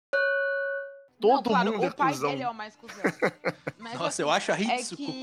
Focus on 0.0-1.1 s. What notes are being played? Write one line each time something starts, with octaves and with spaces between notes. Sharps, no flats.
C#5 F#6